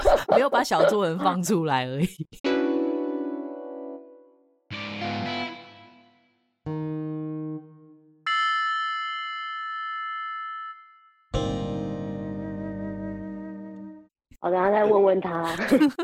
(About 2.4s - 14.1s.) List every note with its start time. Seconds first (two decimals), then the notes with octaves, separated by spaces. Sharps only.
2.44 C#4 D4 E4 F#4 B4
4.71 G#2 D5
5.01 B3 F4
5.26 E4
6.66 D#3
8.26 E6 A6 C7 F#7
11.34 G#1 A#2 D3 G3 C4 D#4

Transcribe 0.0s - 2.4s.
没有把小作文放出来而已。